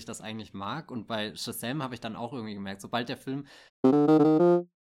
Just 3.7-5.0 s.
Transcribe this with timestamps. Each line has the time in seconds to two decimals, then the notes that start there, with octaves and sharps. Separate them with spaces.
3.84 C3
3.92 D3
4.08 D#3
4.19 D3
4.24 D#3
4.39 F3